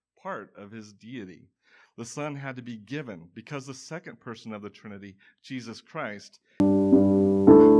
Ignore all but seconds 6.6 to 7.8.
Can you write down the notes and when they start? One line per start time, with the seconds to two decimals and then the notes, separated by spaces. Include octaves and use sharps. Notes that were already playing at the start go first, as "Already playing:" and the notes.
Already playing: G2 G3 D4 G4
6.92 G2 G3
7.47 D2 D3 A3 E4 A4